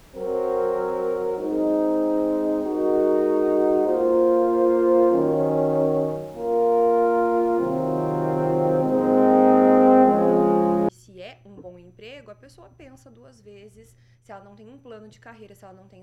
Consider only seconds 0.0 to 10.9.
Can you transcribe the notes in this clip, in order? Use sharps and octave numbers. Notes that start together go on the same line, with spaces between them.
F#3 C4 F#4 A#4
G#3 C4 D#4
G#3 D#4 F#4 A#4
A#3 F4 C5
D#3 F#3 C#4
A#3 F4 A#4
C3 D#3 F#3 C4 F4
A#2 G#3 C4 D#4
C#3 F3 G#3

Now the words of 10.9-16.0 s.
se é um bom emprego, a pessoa pensa duas vezes se ela não tem um plano de carreira, se ela não tem